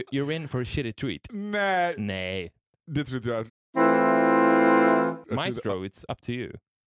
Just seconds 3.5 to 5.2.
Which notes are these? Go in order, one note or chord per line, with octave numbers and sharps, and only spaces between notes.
E3 A3 C4 E4 F4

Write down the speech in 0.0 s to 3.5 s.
You're in for a shitty treat. Nej, Nej, det tror inte jag.